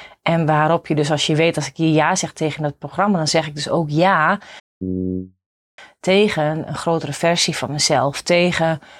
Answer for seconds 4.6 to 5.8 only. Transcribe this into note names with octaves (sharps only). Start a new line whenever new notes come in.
F#2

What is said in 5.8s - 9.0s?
tegen een grotere versie van mezelf, tegen